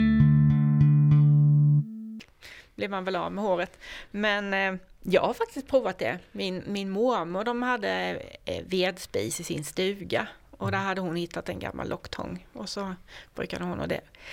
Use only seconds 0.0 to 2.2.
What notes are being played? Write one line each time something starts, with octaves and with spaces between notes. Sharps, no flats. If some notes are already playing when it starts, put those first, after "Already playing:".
Already playing: D2 A3
D3
D3
D3
D3